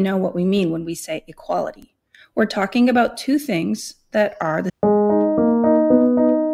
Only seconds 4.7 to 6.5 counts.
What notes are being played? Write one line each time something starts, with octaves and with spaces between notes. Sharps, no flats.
G#3
D#4
A#3
D#4
B3
D#4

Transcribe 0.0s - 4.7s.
know what we mean when we say equality. We're talking about two things that are the